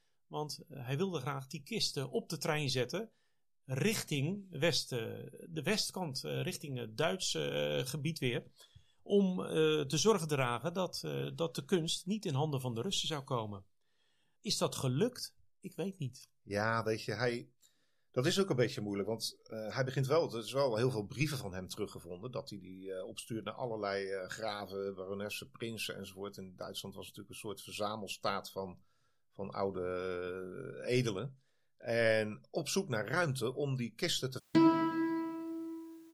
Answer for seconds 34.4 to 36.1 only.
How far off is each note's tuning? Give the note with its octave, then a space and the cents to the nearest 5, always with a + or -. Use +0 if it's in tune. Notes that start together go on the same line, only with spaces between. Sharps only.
E4 -10